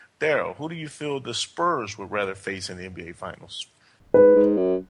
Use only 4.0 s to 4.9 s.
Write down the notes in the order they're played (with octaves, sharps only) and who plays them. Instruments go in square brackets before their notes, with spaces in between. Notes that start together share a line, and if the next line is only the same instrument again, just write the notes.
[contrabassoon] G#2 [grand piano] B4
[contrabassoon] G#2
F#2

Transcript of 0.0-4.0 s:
Daryl, who do you feel the Spurs would rather face in the NBA Finals?